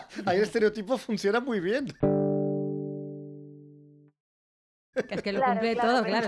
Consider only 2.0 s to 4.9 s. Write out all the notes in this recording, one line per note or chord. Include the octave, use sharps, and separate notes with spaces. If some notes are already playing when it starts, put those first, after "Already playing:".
D3 G3